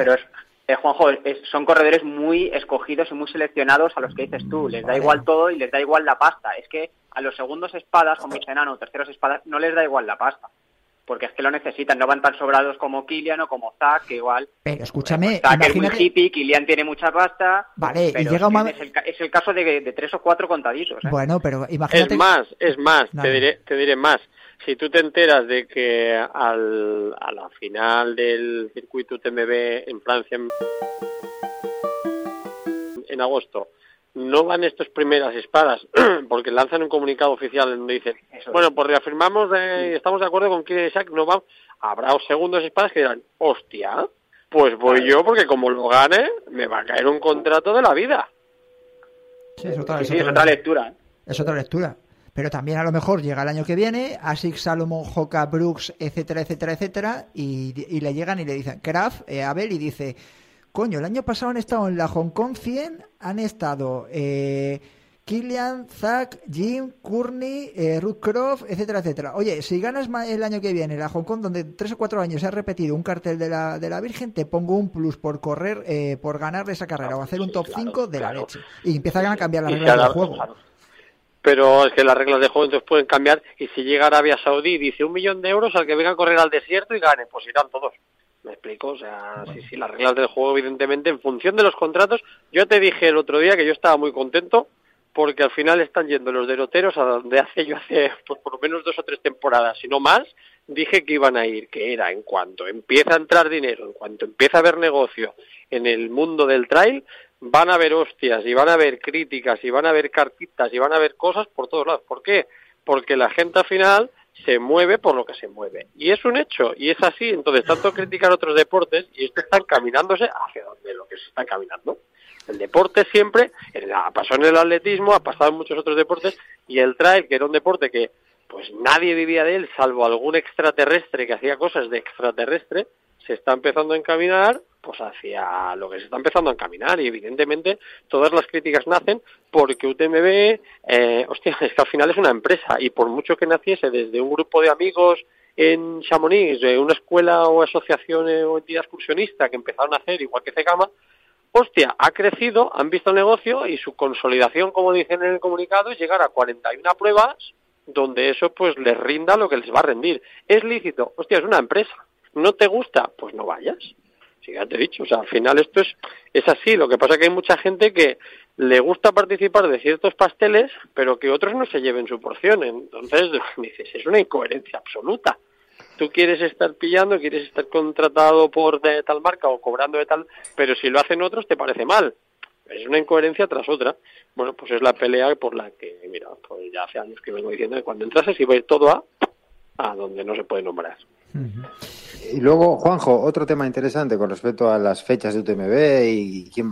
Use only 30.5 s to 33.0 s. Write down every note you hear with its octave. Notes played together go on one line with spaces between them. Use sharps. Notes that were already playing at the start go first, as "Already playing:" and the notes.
Already playing: D5
A#4
G5
A#4
A#4
G5
A#4
D5
E4
G4
B4
E4